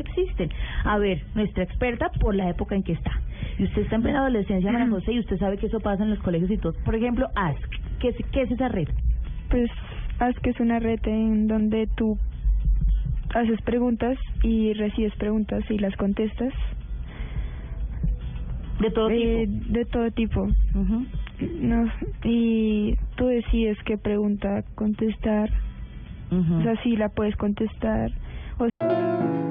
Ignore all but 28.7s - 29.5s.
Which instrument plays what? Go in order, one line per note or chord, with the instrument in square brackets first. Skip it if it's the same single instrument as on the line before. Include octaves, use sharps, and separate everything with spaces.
[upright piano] A#2 F#3 E4
F4
E4
C#3 E3